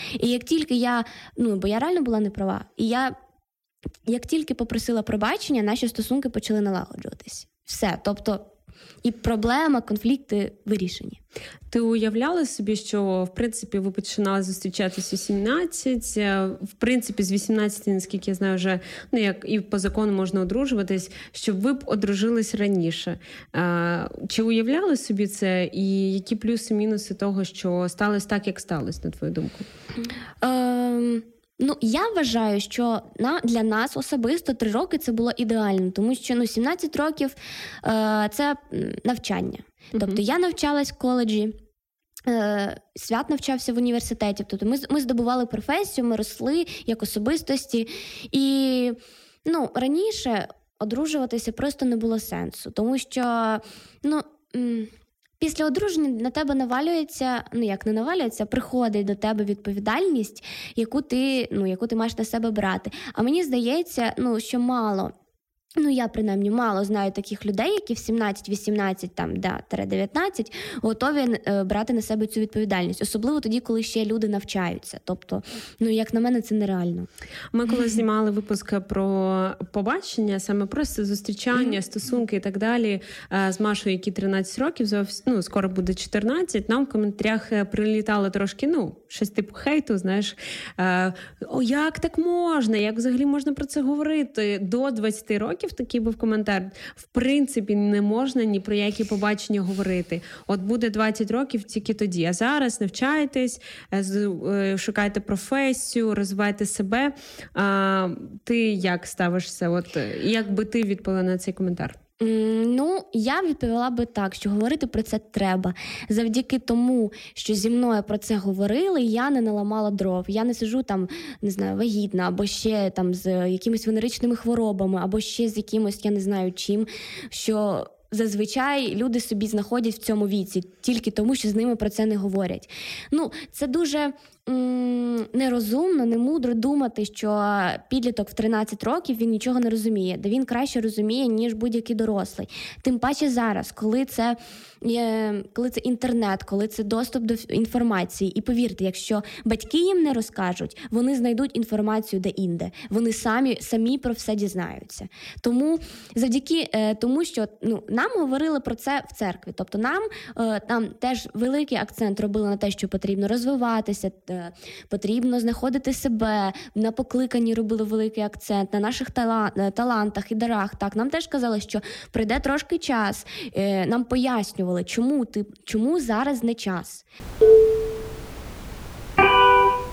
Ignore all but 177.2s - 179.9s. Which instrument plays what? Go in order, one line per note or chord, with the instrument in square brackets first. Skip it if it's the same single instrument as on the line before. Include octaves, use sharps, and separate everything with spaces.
[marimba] A4
[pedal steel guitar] G4 B4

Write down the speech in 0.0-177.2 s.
І як тільки я, ну бо я реально була неправа, і я як тільки попросила пробачення, наші стосунки почали налагоджуватись. Все. Тобто і проблема, конфлікти вирішені. Ти уявляла собі, що в принципі ви починали зустрічатися у 17, е, в принципі, з 18, наскільки я знаю, вже ну як і по закону можна одружуватись, щоб ви б одружились раніше. Е, чи уявляли собі це, і які плюси-мінуси того, що сталося так, як сталося, на твою думку? Ем... Ну, я вважаю, що на для нас особисто три роки це було ідеально, тому що ну 17 років е, це навчання. Тобто я навчалась в коледжі. Е, свят навчався в університеті, тобто ми ми здобували професію, ми росли як особистості. І ну, раніше одружуватися просто не було сенсу, тому що ну, Після одруження на тебе навалюється, ну як не навалюється, приходить до тебе відповідальність, яку ти ну, яку ти маєш на себе брати. А мені здається, ну що мало Ну, я принаймні мало знаю таких людей, які в 17-18 там да, 19 готові е, брати на себе цю відповідальність, особливо тоді, коли ще люди навчаються. Тобто, ну як на мене, це нереально. Ми коли знімали випуск про побачення, саме просто зустрічання, стосунки і так далі е, з Машою, які 13 років, зовсім ну, скоро буде 14, Нам в коментарях е, прилітало трошки, ну, щось типу хейту. Знаєш, о, як так можна? Як взагалі можна про це говорити до 20 років? Років такий був коментар. В принципі, не можна ні про які побачення говорити. От буде 20 років тільки тоді. А зараз навчайтесь, е, е, шукайте професію, розвивайте себе. А, Ти як ставишся? От як би ти відповіла на цей коментар? Ну, я відповіла би так, що говорити про це треба. Завдяки тому, що зі мною про це говорили, я не наламала дров. Я не сижу там, не знаю, вагітна, або ще там з якимись венеричними хворобами, або ще з якимось, я не знаю чим. що зазвичай люди собі знаходять в цьому віці тільки тому, що з ними про це не говорять. Ну, це дуже нерозумно, не мудро думати, що підліток в 13 років він нічого не розуміє, де він краще розуміє, ніж будь-який дорослий. Тим паче зараз, коли це коли це інтернет, коли це доступ до інформації. І повірте, якщо батьки їм не розкажуть, вони знайдуть інформацію де-інде. Вони самі самі про все дізнаються. Тому завдяки е, тому, що ну нам говорили про це в церкві. Тобто, нам е, там теж великий акцент робили на те, що потрібно розвиватися, е, потрібно знаходити себе на покликанні. Робили великий акцент на наших талантах і дарах. Так нам теж казали, що прийде трошки час. Нам пояснювали, чому ти чому зараз не час.